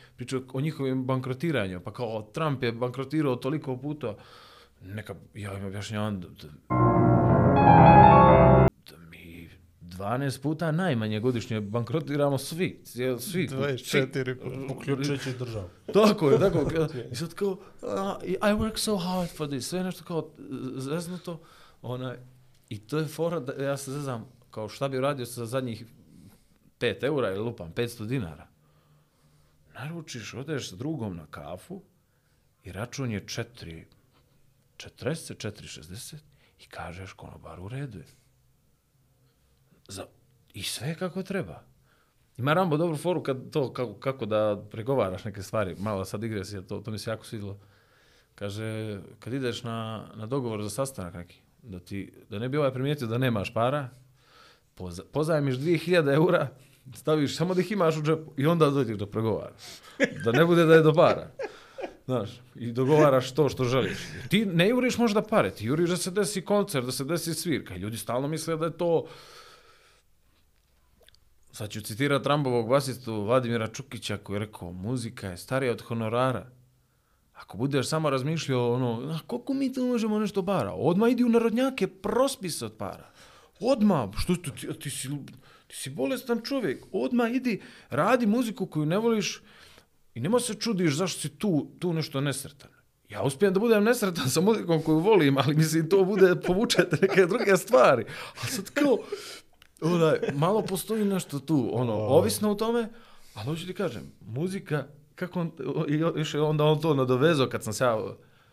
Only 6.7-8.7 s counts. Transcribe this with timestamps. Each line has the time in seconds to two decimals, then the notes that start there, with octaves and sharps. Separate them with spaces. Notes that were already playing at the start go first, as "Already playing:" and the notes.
Already playing: B1 F#3 C6
6.80 A#2
6.96 B1
7.13 F#1
7.29 F#1
7.45 C#3
7.56 G#5
7.62 E2
7.67 G5
7.78 C2 G5
7.86 G#5
7.95 C2
8.03 A5
8.11 F3 C#6
8.28 C2
8.44 F#3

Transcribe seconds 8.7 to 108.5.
da mi 12 puta najmanje godišnje bankrotiramo svi, cijel- svi. 24 svi. Uključujući državu. Tako je, tako. I sad kao, "Ah, I work so hard for this, sve nešto kao zeznuto. Onaj, I to je fora da ja se zezam, kao šta bi radio sa zadnjih 5 eura ili lupam, 500 dinara. Naručiš, odeš s drugom na kafu i račun je 4, 40, 4,60 i kažeš konobar u redu je. Za, I sve kako treba. Ima Rambo dobru foru kad to kako, kako da pregovaraš neke stvari. Malo sad igresija, to, to mi se jako svidilo. Kaže, kad ideš na, na dogovor za sastanak neki, da, ti, da ne bi ovaj primijetio da nemaš para, poza, pozajmiš 2000 eura, staviš samo da ih imaš u džepu i onda dođeš da pregovaraš. Da ne bude da je do para. Znaš, i dogovaraš to što želiš. Ti ne juriš možda pare, ti juriš da se desi koncert, da se desi svirka. Ljudi stalno misle da je to Sad ću citirati Rambovog basistu Vladimira Čukića koji je rekao muzika je starija od honorara. Ako budeš samo razmišljao ono, a koliko mi tu možemo nešto para? Odmah idi u narodnjake, prospi se od para. Odmah, što ti, ti, ti, si, ti si bolestan čovjek, odmah idi, radi muziku koju ne voliš i nema se čudiš zašto si tu, tu nešto nesretan. Ja uspijem da budem nesretan sa muzikom koju volim, ali mislim to bude, povučete neke druge stvari. A sad kao, onaj, malo postoji nešto tu, ono, ovisno o tome, ali hoću ti kažem, muzika, kako on, još je onda on to nadovezao kad sam se ja,